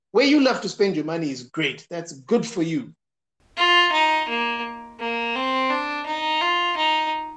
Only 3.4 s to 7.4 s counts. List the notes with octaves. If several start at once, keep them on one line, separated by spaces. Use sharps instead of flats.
F4
D#4
A#3
A#3
C4
D4
D#4
F4
D#4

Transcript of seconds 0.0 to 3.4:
Where you love to spend your money is great. That's good for you.